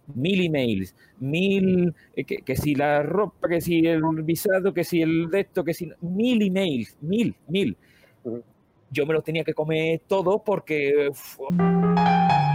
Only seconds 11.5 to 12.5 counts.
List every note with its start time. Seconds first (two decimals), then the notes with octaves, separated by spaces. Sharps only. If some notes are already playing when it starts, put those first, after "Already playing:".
Already playing: F3
11.59 G4
11.83 G#4
11.97 G#5
12.06 G5
12.29 D3 G#5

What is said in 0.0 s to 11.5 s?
mil emails, mil, eh, que, si la ropa, que si el visado, que si el de esto, que si mil emails, mil, mil yo me los tenía que comer todos porque